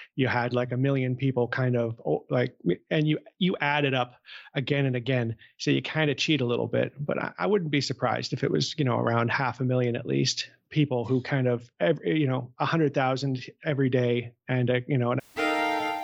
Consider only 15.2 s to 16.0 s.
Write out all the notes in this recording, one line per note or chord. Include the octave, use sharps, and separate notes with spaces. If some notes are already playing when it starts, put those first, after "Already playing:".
D#4 A4 A#4 D#5 F5 G5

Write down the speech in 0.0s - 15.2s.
you had like a million people kind of like, and you you add it up again and again, so you kind of cheat a little bit but I, I, wouldn't be surprised if it was, you know, around half a million at least people who kind of, every, you know, a hundred thousand every day and, a, you know, an